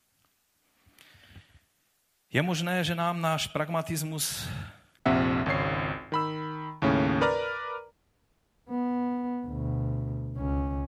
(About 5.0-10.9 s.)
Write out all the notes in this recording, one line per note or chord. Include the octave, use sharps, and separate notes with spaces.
A#1 F2 C3 E5 F#5
G#1 C#2 C#5 C7
D#3 B5 E6
D#2 A2 C#3 C#4
A#4 B4 D5 A#5 D6 F6
B3
D2 B2
C#2 C#4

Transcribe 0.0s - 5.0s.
Je možné, že nám náš pragmatismus